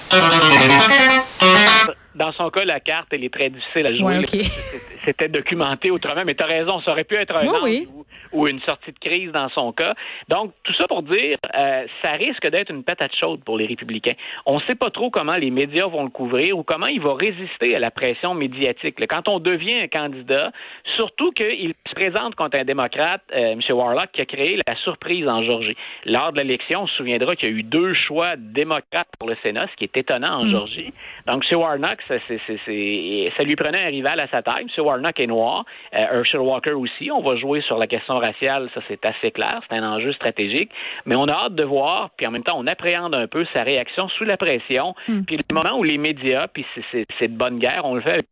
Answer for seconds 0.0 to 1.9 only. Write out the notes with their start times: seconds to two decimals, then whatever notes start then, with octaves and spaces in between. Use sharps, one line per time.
0.13 F#3
0.22 E3
0.32 E3
0.42 D#3
0.51 C#3
0.56 A2
0.60 C3
0.70 C#3
0.79 A3
0.90 C#4
0.99 C4
1.09 C4
1.42 F#3
1.55 G#3
1.67 A3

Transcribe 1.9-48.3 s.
Dans, son cas, la carte, elle est très difficile à jouer. C'était documenté autrement, mais raison. Ça aurait pu être un ou, une sortie de crise dans son cas. Donc, tout ça pour dire, euh, ça risque d'être une patate chaude pour les républicains. On ne sait pas trop comment les médias vont le couvrir ou comment il va résister à la pression médiatique. Quand on devient un candidat, surtout qu'il se présente contre un démocrate, euh, M. Warlock, qui a créé la surprise en Georgie. Lors de l'élection, on se souviendra qu'il y a eu deux choix démocrates pour le Sénat, ce qui est étonnant en mm. Georgie. Donc, M. Warnock, ça, ça lui prenait un rival à sa taille. M. Warnock est noir. Euh, Walker aussi. On va jouer sur la question raciale, ça c'est assez clair, c'est un enjeu stratégique. Mais on a hâte de voir, puis en même temps, on appréhende un peu sa réaction sous la pression. Hmm. Puis le moment où les médias, puis c'est de bonne guerre, on le fait avec